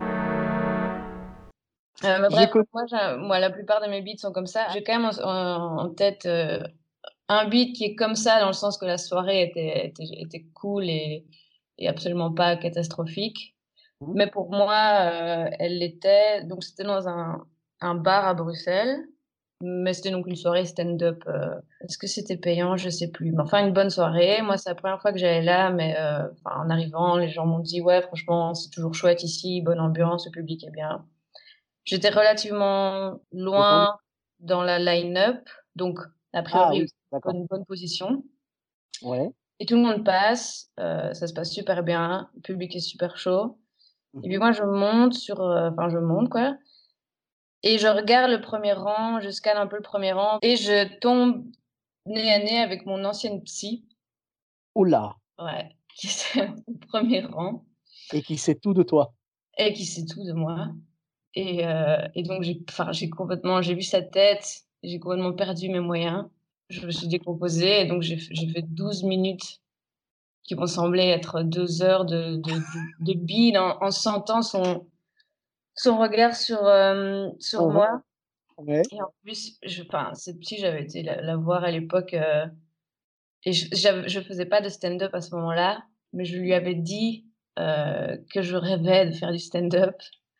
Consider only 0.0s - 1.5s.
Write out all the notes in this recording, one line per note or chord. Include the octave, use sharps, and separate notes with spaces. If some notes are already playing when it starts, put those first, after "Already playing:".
Already playing: D#3 F#3 A3